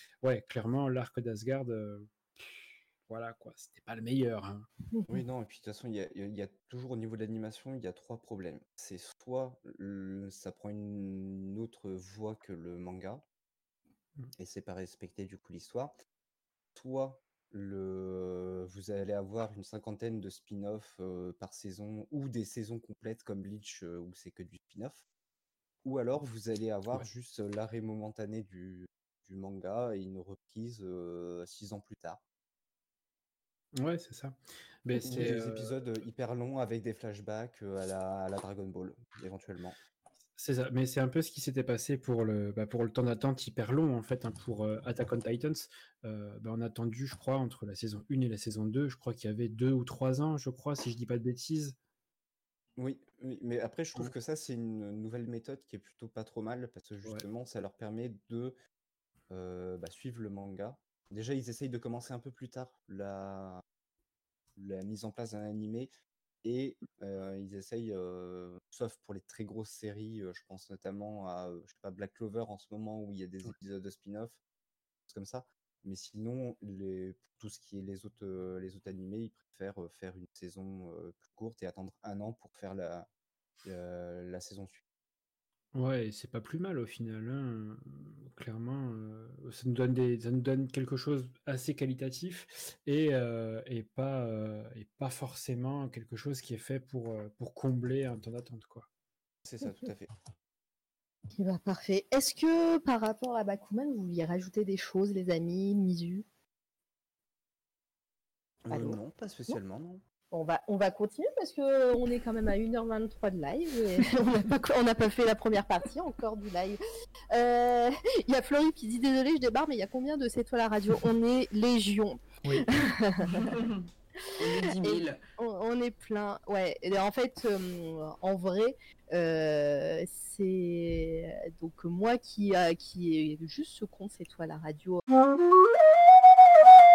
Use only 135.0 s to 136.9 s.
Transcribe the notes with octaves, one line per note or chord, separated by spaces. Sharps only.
C4
C#4
F4
F#4
A#4
F5
D#5
F5
F#5
F#5
F#5
F5
D#5
F#5
F5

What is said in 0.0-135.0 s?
Ouais clairement l'arc d'Asgard voilà quoi c'était pas le meilleur hein. Oui, non, et puis de toute façon, il y a, y y toujours au niveau de l'animation, il y a trois problèmes. C'est soit le- ça prend une autre voie que le manga, Mm. et c'est pas respecter du coup l'histoire, soit le, vous allez avoir une cinquantaine de spin-off euh, par saison, ou des saisons complètes comme Bleach, euh, où c'est que du spin-off, ou alors vous allez avoir Ouais. juste l'arrêt momentané du, du manga et une reprise euh, six ans plus tard. Ouais c'est ça mais Ou c'est des euh, épisodes hyper longs avec des flashbacks euh, à la, à la Dragon Ball, éventuellement. C'est ça, mais c'est un peu ce qui s'était passé pour le, bah, pour le temps d'attente hyper long en fait hein, pour euh, Attack on Titans. Euh, bah, on a attendu, je crois, entre la saison 1 et la saison 2, je crois qu'il y avait deux ou trois ans, je crois, si je dis pas de bêtises. Oui, oui, mais après, je trouve que ça, c'est une nouvelle méthode qui est plutôt pas trop mal parce que justement, ça leur permet de euh, bah, suivre le manga. Déjà, ils essayent de commencer un peu plus tard la, la mise en place d'un animé et euh, ils essayent, euh, sauf pour les très grosses séries, euh, je pense notamment à je sais pas, Black Clover en ce moment où il y a des épisodes de spin-off, choses comme ça. Mais sinon, les, pour tout ce qui est les autres, les autres animés, ils préfèrent faire une saison plus courte et attendre un an pour faire la, la, la saison suivante. Ouais, et c'est pas plus mal au final. hein. Clairement, euh, ça nous donne des, ça nous donne quelque chose assez qualitatif et, euh, et pas euh, et pas forcément quelque chose qui est fait pour pour combler un temps d'attente quoi. C'est ça, tout à fait. Eh ben, parfait. Est-ce que par rapport à Bakuman, vous vouliez rajouter des choses, les amis, Euh, Allô? non, pas spécialement, non. On va, on va continuer parce que on est quand même à 1h23 de live et on n'a pas, on n'a pas fait la première partie encore du live. Euh, Il y a Florie qui dit désolé, je débarque, mais il y a combien de C'est toi la radio? On est légion. Oui. On est 10 000. On, on est plein, ouais. Et en fait, euh, en vrai, euh, c'est donc moi qui a qui est juste ce compte, c'est toi la radio